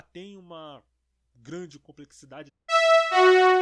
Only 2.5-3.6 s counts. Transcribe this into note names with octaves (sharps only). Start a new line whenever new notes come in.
E5
F#4